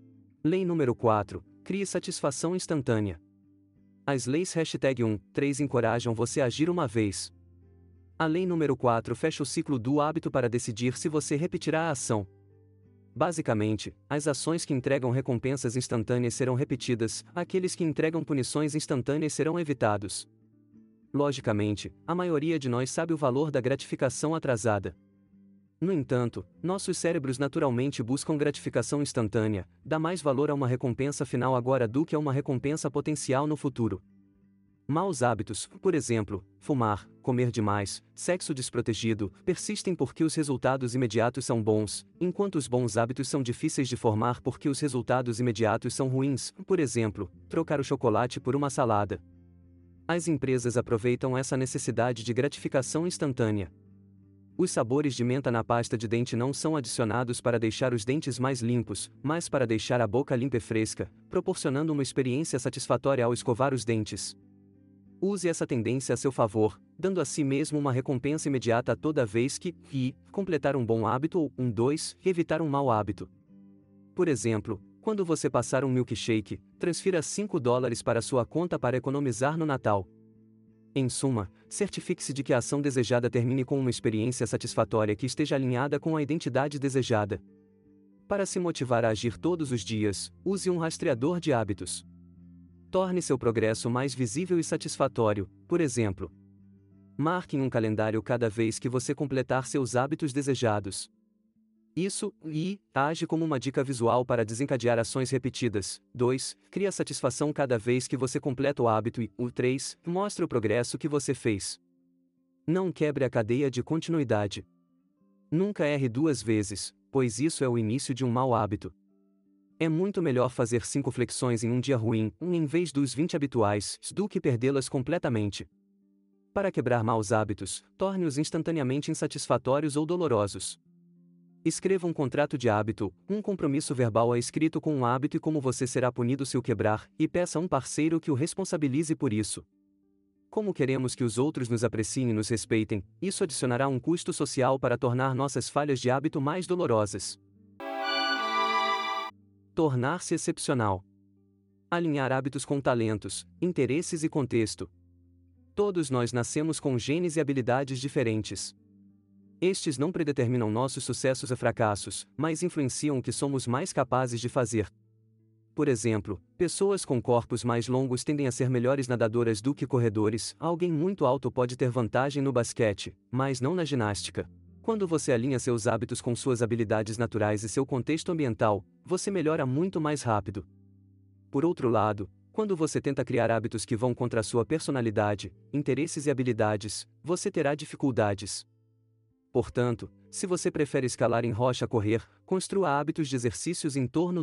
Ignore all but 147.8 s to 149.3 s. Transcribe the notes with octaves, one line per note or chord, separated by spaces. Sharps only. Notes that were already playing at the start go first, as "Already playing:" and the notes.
Already playing: C#4 E4 G4
D6 F#6
A3 E4 G4 B5 D6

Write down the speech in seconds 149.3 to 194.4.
Tornar-se excepcional. Alinhar hábitos com talentos, interesses e contexto. Todos nós nascemos com genes e habilidades diferentes. Estes não predeterminam nossos sucessos e fracassos, mas influenciam o que somos mais capazes de fazer. Por exemplo, pessoas com corpos mais longos tendem a ser melhores nadadoras do que corredores, alguém muito alto pode ter vantagem no basquete, mas não na ginástica. Quando você alinha seus hábitos com suas habilidades naturais e seu contexto ambiental, você melhora muito mais rápido. Por outro lado, quando você tenta criar hábitos que vão contra a sua personalidade, interesses e habilidades, você terá dificuldades. Portanto, se você prefere escalar em rocha a correr, construa hábitos de exercícios em torno